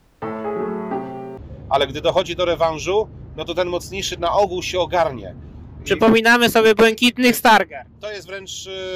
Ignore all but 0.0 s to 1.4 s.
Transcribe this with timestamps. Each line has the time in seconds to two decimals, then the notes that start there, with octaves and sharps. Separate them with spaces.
0.22 A2 A4
0.44 G#4
0.56 F#3 A3
0.91 C3 G4